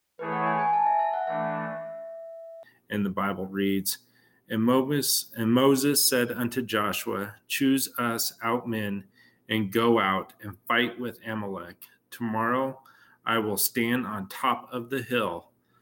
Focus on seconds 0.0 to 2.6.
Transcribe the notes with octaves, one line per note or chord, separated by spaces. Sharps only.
E3 A3 E4 G#4 B4 C#5
F#5
G#5
G#5
A5
E5
E5
F#5
E3 A3 D4 E5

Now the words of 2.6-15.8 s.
and the Bible reads, and Moses, and Moses said unto Joshua, Choose us out men and go out and fight with Amalek. Tomorrow I will stand on top of the hill